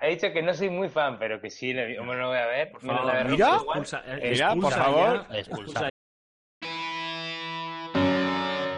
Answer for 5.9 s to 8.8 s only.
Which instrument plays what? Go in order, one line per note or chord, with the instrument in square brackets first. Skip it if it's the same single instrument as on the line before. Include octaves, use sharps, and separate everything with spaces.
[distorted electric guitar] E4 B4
[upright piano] F#2 [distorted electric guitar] D3